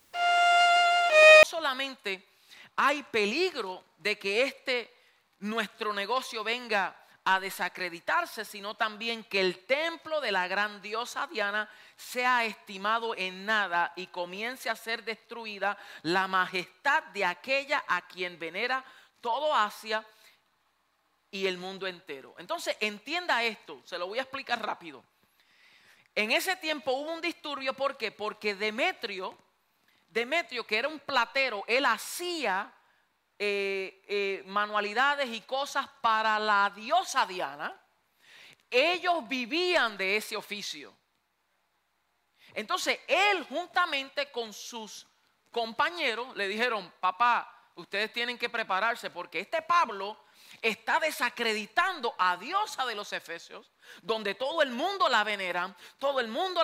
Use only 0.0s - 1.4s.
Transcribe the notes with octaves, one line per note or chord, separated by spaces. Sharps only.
F5
D#5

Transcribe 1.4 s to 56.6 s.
solamente hay peligro de que este nuestro negocio venga a desacreditarse, sino también que el templo de la gran diosa Diana sea estimado en nada y comience a ser destruida la majestad de aquella a quien venera todo Asia y el mundo entero. Entonces, entienda esto, se lo voy a explicar rápido. En ese tiempo hubo un disturbio, ¿por qué? Porque Demetrio, Demetrio, que era un platero, él hacía eh, eh, manualidades y cosas para la diosa Diana, ellos vivían de ese oficio. Entonces él juntamente con sus compañeros le dijeron, papá, ustedes tienen que prepararse porque este Pablo está desacreditando a diosa de los Efesios, donde todo el mundo la venera, todo el mundo